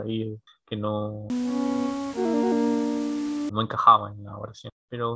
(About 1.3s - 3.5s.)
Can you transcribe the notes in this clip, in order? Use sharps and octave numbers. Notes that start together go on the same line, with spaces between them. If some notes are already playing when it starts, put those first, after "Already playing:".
Already playing: B3
C#4
A#3 F#4
E4
D4
F#4
D4